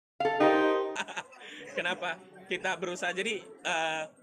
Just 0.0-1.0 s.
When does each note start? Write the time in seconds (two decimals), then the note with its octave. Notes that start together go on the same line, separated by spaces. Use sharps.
0.20 A4 F5
0.40 D#4 G4 A#4 C5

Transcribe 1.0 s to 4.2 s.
kenapa kita berusaha jadi eh,